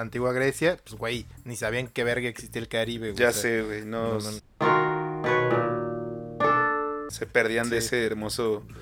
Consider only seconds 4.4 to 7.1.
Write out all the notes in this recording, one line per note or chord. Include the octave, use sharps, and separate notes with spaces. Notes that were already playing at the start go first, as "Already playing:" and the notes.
D#3 F4 F#4 A#4
B2 B4 C#5
A#2
D4 A4